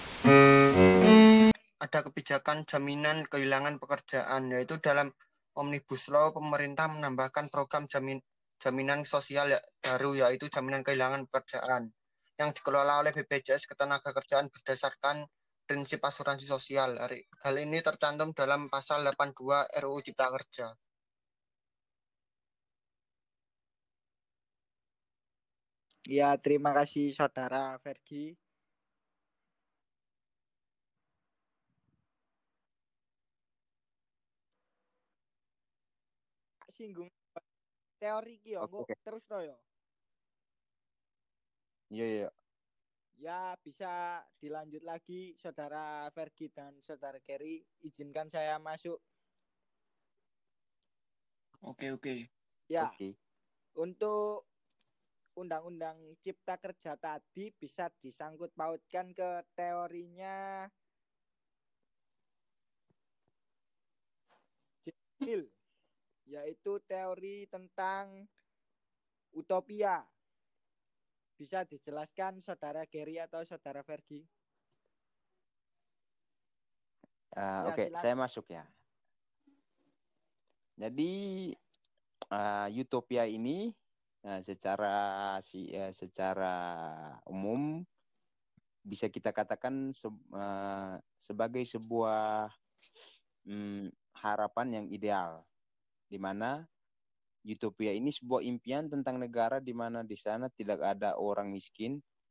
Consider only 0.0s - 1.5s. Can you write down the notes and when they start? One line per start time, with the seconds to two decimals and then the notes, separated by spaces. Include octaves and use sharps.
0.24 C#3
0.75 F#2
1.05 A3